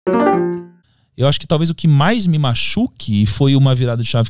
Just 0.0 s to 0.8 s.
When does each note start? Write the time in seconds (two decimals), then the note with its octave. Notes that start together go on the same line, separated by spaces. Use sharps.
0.07 F#3
0.13 A#3
0.20 D4
0.26 G4
0.33 F3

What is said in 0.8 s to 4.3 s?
Eu acho que talvez o que mais me machuque, e foi uma virada de chave